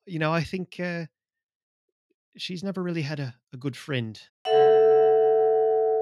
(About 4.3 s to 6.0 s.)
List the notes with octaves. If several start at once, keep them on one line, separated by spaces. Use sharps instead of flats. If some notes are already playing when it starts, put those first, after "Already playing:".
A4 E5 F#5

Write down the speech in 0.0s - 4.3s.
you know, I think uh, she's never really had a, a good friend